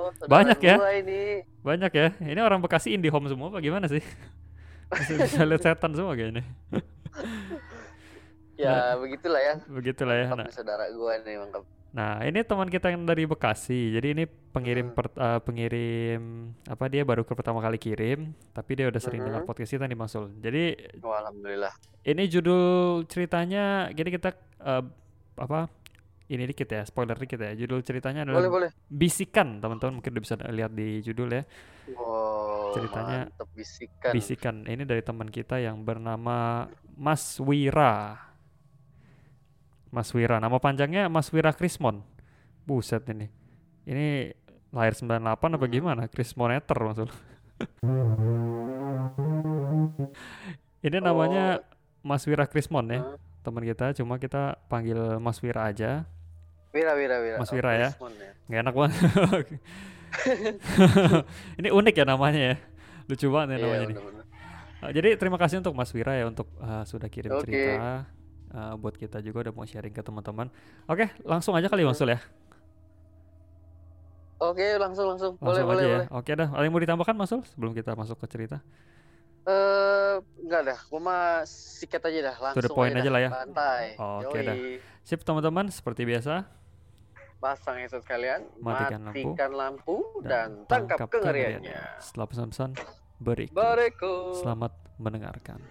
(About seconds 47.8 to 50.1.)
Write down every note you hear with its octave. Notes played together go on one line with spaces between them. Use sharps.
A#2
C3
A#2
A2
A2
A#2
C3
C#3
C3
C#3
D#3
D#3
C#3
D#3
C#3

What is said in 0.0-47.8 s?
Saudara banyak ya? ini. Banyak ya. Ini orang Bekasi indie home semua apa gimana sih? bisa, bisa lihat setan semua kayaknya. Ya, begitulah ya. Begitulah ya. Mantap Nah, saudara gua nih, mantap. Nah, ini teman kita yang dari Bekasi. Jadi ini pengirim Hmm. per- eh, pengirim apa dia baru ke pertama kali kirim, tapi dia udah sering Mhm. dengar podcast kita nih Bang Sul. Jadi Oh, alhamdulillah. ini judul ceritanya jadi kita eh, apa? Ini dikit ya, spoiler dikit ya. Judul ceritanya adalah Boleh, boleh. Bisikan, teman-teman mungkin udah bisa lihat di judul ya. Wow, Ceritanya mantap bisikan. Bisikan. Ini dari teman kita yang bernama Mas Wira. Mas Wira, nama panjangnya Mas Wira Krismon. Buset ini. Ini lahir 98 apa Hmm. gimana? Krismoneter maksud.